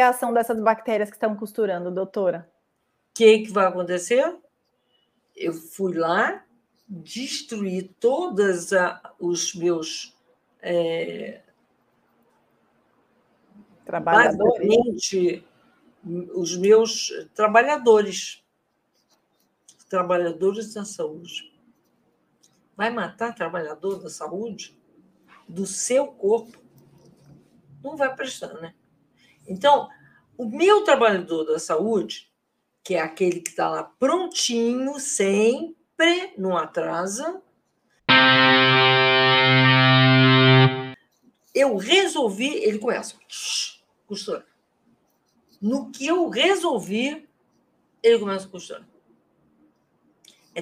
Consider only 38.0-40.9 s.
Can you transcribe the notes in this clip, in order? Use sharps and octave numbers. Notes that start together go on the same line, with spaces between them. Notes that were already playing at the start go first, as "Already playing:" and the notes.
C3 C4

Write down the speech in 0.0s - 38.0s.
a ação dessas bactérias que estão costurando, doutora? O que, que vai acontecer? Eu fui lá, destruí todos os meus é, Basicamente, os meus trabalhadores, trabalhadores da saúde. Vai matar trabalhador da saúde? Do seu corpo? Não vai prestar, né? Então, o meu trabalhador da saúde, que é aquele que está lá prontinho, sempre, não atrasa,